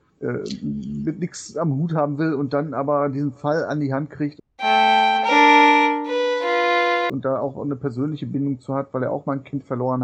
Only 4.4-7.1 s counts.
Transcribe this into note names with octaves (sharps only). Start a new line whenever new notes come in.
A3 G5
D4 A#4
B4
F4 B4